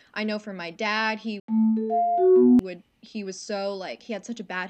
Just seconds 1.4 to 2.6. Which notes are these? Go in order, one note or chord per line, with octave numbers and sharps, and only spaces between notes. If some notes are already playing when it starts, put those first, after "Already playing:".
A3
A4
F5
F#4
B3